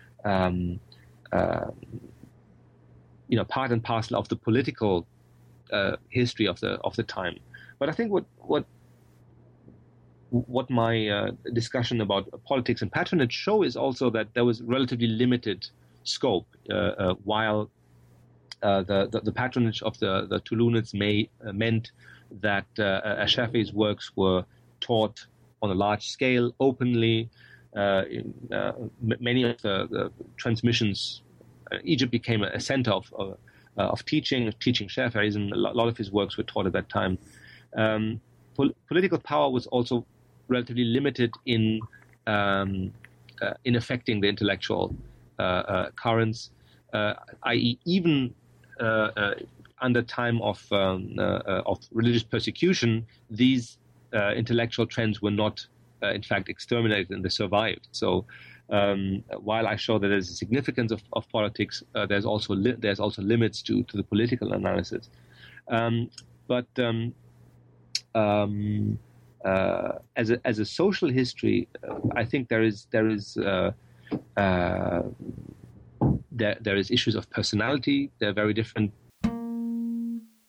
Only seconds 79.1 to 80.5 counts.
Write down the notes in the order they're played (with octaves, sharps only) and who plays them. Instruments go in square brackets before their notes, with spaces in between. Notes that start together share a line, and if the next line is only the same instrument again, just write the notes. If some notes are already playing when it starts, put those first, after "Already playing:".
[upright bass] A#3